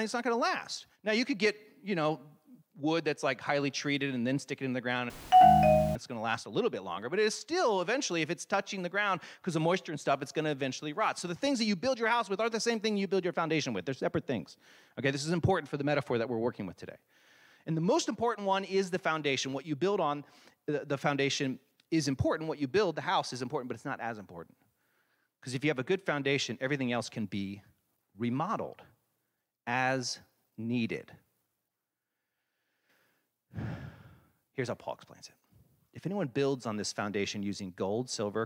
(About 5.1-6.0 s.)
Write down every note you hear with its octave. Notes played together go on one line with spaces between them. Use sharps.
F#5
D#2 D#3 G#3 F5
D#5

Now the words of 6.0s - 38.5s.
it's going to last a little bit longer. But it is still eventually, if it's touching the ground because of moisture and stuff, it's going to eventually rot. So the things that you build your house with aren't the same thing you build your foundation with. They're separate things. Okay, this is important for the metaphor that we're working with today. And the most important one is the foundation. What you build on, the foundation is important. What you build, the house, is important, but it's not as important. Because if you have a good foundation, everything else can be remodeled as needed. Here's how Paul explains it. If anyone builds on this foundation using gold, silver,